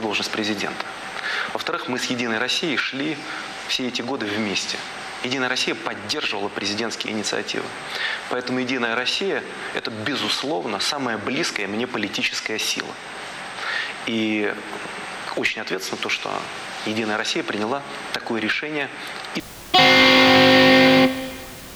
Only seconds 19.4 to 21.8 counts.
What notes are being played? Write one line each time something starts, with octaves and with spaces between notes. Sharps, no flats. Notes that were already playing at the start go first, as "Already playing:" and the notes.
C4 F#4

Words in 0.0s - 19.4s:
должность президента. Во-вторых, мы с «Единой Россией» шли все эти годы вместе. «Единая Россия» поддерживала президентские инициативы. Поэтому «Единая Россия»– это, безусловно, самая близкая мне политическая сила. И очень ответственно то, что «Единая Россия» приняла такое решение и